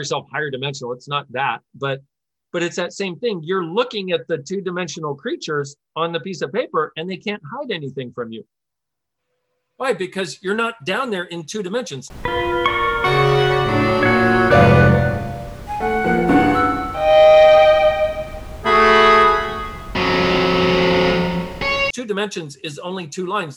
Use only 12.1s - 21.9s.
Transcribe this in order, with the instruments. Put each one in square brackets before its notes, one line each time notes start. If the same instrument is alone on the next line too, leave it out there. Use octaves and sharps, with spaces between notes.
[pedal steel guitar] F4 B4
A#4 D5 C#6
[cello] C#3 [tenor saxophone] F#4 [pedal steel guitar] D5 C#6
[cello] A2 D4 [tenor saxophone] F#3
[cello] A#2 [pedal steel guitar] C#5 F#5
[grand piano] F1 D5 F5 [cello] G#2 F#3 [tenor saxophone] B3 [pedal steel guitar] D6 F#6
[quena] G#5
[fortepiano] A3 [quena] F#5
[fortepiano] F3 A#3
[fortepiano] G2 C#3 E3 [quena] F#5
[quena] E6
[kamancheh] D#5 G5
[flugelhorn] A3 [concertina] F#4 B5 [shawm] G#4
[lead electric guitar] F2 F#3
C#5